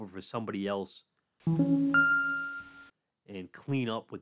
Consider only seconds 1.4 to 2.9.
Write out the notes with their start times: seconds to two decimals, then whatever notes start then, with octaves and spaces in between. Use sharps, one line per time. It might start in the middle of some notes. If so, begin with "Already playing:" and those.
1.47 E3
1.59 C#4
1.94 F6